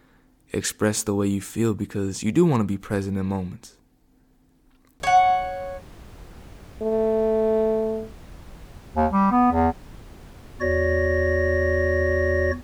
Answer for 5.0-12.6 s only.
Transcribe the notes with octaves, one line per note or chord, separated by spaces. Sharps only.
C#5 F#5
A3
D#2
G3
B3
E2
E2 F#4 C#5 D5 A#6